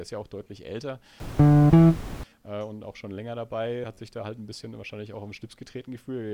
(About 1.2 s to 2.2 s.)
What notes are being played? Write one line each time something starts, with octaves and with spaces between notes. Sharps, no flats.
D3
E3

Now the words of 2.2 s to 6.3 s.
äh, und auch schon länger dabei, hat sich da halt ein bisschen wahrscheinlich auch am Schlips getreten gefühlt.